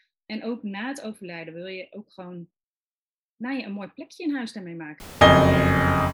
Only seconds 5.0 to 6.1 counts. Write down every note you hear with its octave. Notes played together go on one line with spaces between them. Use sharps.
F#1 F2 D#5 G#5 G7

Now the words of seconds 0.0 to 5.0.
En ook na het overlijden wil je ook gewoon nou een mooi plekje in huis daarmee maken.